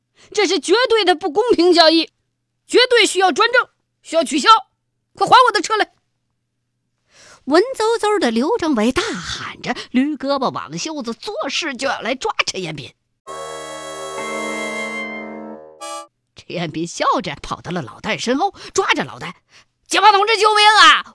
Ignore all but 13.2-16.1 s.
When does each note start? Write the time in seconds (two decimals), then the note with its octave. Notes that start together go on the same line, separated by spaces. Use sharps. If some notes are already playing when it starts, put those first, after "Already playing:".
13.28 D#2 C#5 E5
14.18 A3 D#4 A4 C6
15.81 E4 D5 G#5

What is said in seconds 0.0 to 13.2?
这是绝对的不公平交易，绝对需要专政，需要取消！快还我的车来！文绉绉的刘政委大喊着，捋胳膊挽袖子，作势就要来抓陈彦斌。